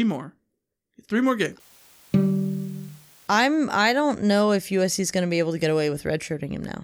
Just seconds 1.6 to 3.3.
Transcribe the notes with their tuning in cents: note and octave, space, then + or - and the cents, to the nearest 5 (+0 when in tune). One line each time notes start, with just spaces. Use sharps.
D3 +35 G3 -30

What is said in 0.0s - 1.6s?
more, three more games.